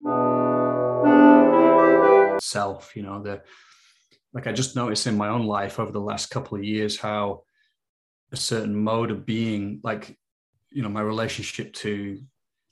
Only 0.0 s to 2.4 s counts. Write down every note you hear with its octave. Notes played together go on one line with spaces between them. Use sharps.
E2 B2 B3 D4
E2 C3 E3 B3 D4
C4 E4
E4 G4
G2 E3 G4 B4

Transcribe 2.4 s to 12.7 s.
self. You know, the like I just noticed in my own life over the last couple of years how a certain mode of being, like you know, my relationship to